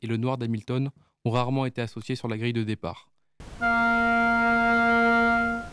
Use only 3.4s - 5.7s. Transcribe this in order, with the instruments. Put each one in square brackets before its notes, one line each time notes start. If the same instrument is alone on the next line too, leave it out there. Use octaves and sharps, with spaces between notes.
[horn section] A#3 [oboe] F5